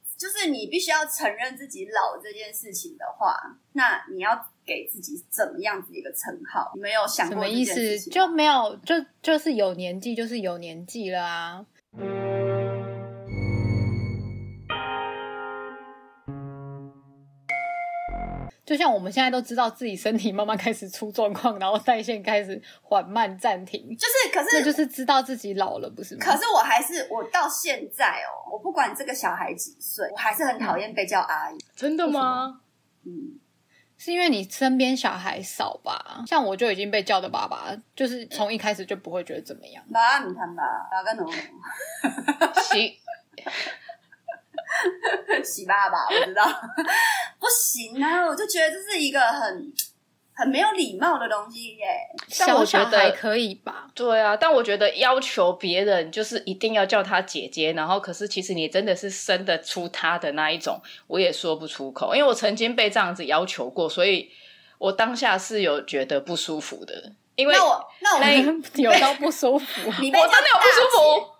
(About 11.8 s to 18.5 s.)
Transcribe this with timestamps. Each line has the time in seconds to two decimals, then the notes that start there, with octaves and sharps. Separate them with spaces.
11.97 A#2 G3
13.28 G1 A#2 C#7
14.70 C4 G#4 A#4 D#5
16.28 C#3
17.49 F5 C7 C#7
18.08 F1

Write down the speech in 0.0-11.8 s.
就是你必须要承认自己老这件事情的话，那你要给自己怎么样子一个称号？你没有想过什么意思？就没有，就就是有年纪，就是有年纪了啊。